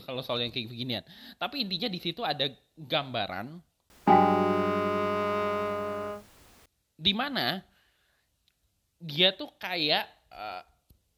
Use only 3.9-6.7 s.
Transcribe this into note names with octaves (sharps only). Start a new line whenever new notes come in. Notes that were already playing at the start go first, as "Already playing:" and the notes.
G2 F#3 G#3 F#4 G5 G#5